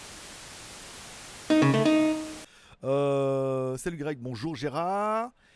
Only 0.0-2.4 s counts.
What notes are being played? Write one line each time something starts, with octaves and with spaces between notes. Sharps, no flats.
D#4
C#3
A3
D#4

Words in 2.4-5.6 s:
Euh, salut Greg, bonjour Gérard.